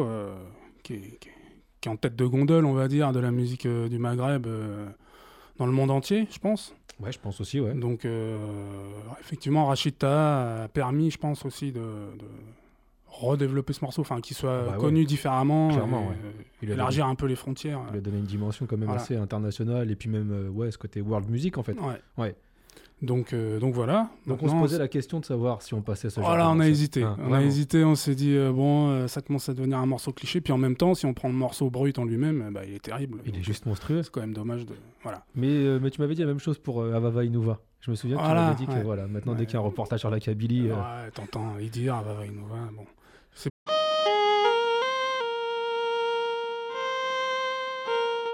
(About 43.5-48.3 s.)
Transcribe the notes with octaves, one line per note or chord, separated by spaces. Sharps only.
D#5
G#4
A#4
C5
A#4
C5
A#4